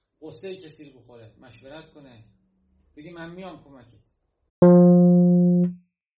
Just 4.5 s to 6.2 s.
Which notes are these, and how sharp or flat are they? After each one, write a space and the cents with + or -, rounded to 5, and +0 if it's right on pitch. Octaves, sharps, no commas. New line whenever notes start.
F3 +25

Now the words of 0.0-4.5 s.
قصه کسی رو بخوره مشورت کنه. بگی من میام کمکت.